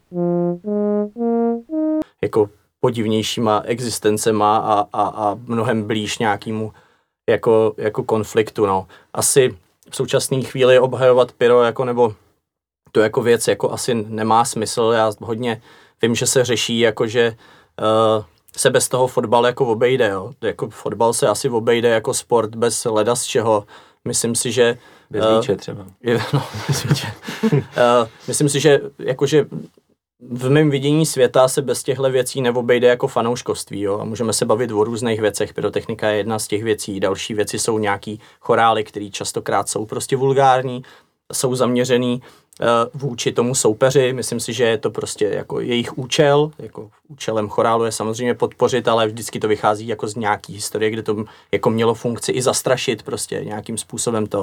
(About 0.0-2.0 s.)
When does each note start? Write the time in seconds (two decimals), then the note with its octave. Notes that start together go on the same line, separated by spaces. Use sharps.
0.14 F3
0.66 G#3
1.18 A#3
1.71 D#4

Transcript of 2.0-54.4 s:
jako podivnějšíma existencema a, a, a mnohem blíž nějakému jako, jako konfliktu. No. Asi v současné chvíli obhajovat pyro jako nebo to jako věc jako asi nemá smysl. Já hodně vím, že se řeší, jako že uh, se bez toho fotbal jako obejde. Jo. Jako fotbal se asi obejde jako sport bez leda z čeho. Myslím si, že Bez Eh, míče třeba. je, no, že, uh, myslím si, že jakože v mém vidění světa se bez těchto věcí neobejde jako fanouškovství. Jo? A můžeme se bavit o různých věcech. Pyrotechnika je jedna z těch věcí. Další věci jsou nějaký chorály, které častokrát jsou prostě vulgární, jsou zaměřený uh, vůči tomu soupeři. Myslím si, že je to prostě jako jejich účel. Jako účelem chorálu je samozřejmě podpořit, ale vždycky to vychází jako z nějaký historie, kde to jako mělo funkci i zastrašit prostě nějakým způsobem to.